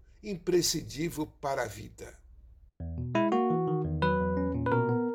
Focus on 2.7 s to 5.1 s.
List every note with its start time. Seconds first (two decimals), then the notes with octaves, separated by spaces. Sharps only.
2.80 E2
2.98 B2
3.15 G#3 E4
3.32 A#3 F#4
3.50 E3
3.68 D#3
3.84 E2
4.02 F#3 B4
4.20 E2
4.37 C#4
4.55 A#2
4.66 B4
4.72 B2 A#4
4.89 B3